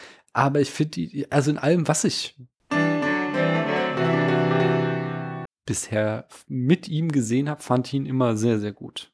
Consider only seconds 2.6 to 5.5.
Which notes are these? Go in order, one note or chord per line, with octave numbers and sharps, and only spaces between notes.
E3 G3 D4
D3 F#3 D4
E3 G3 C4
A3
D3 F#3
C4
C3 E3 F#4
E4
D4
E4
F#4
G4
F#4